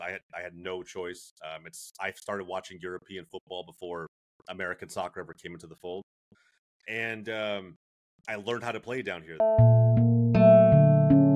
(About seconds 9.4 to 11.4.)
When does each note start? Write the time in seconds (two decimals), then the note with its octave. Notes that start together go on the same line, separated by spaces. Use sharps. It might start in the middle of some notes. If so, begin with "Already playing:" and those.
Already playing: A3
9.59 A#2
9.97 A#3
10.34 F#3 A3
10.72 D3
11.10 C#4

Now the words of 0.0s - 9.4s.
I had I had no choice. Um, it's I started watching European football before American soccer ever came into the fold, and um, I learned how to play down here.